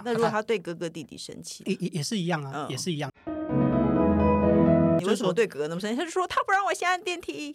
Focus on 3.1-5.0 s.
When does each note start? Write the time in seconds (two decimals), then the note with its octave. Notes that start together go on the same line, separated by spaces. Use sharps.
3.27 D#4
3.49 C#2 C#3 F#3 A3 B3
3.61 D#4
3.72 E4
3.84 G#4
3.96 E2 D#3 G#3 B4
4.20 B4
4.42 F#2 E3 G#3 B3 D#5
4.66 E5